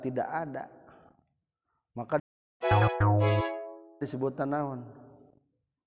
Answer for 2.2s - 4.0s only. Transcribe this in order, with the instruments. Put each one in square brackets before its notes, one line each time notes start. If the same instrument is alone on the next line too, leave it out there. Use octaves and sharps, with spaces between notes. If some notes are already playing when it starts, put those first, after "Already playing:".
[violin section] F#4 B4 E5 G#5
[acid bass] G#2
A2
G#2
[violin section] E4 G#4 C#5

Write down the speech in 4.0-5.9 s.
disebut naon